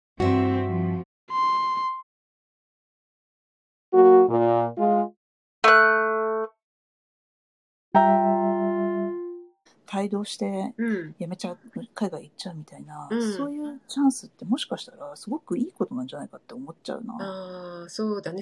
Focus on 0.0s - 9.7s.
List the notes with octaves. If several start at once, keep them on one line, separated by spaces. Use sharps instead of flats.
G2 E3 C4 F#4 E5
F3
C6
F#3 A#3 F#4
A#2
G#3 F4
A3 F#6
G3 F4 E5 G5 A#5